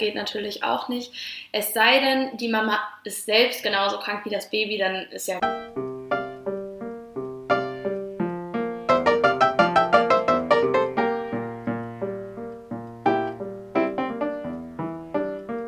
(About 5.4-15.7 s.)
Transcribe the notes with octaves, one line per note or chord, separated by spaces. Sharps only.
A#3 E5 G5
C3
C3 D5 F5
G3
A#3
C3
C3 D5 F5
G3
F3
A#3
E2 C5 E5
A#4 D5
C3 D5 F5
E5 G5
F3 D5 F5
E5 G5
A#3 D5 F5
C5 E5
E2 C5 E5
A#4 D5
C3
A4 C5
A#3 G4 A#4
A#2
A#2
G3
A#3
A#2
A#2 E4 G4
G3
G3 C4 E4
C4
A#3
D4
E2
E3
G3 D4
A#3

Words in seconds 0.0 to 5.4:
geht natürlich auch nicht. Es sei denn, die Mama ist selbst genauso krank wie das Baby, dann ist ja